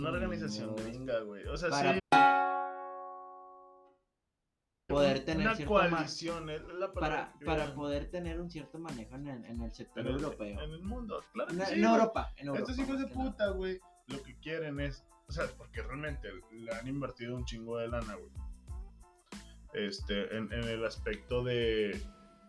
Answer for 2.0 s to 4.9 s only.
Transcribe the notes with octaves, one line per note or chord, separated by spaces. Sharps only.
C#4 F#4 C#5 F#5 G#5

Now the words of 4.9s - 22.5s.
poder tener una ma- coalición. la Para, para poder tener un cierto manejo en el, en el sector en el, europeo. en el mundo. Claro En, sí, en. Europa, en Europa. Estos hijos de puta, güey, lo que quieren es, o sea, porque realmente le han invertido un chingo de lana, güey. Este, en, en el aspecto de